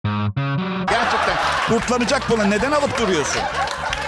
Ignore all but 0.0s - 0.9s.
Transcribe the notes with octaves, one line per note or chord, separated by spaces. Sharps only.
G#2
C#3
F#3 G3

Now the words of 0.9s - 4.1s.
Gerçekten kurtlanacak bunu. Neden alıp duruyorsun?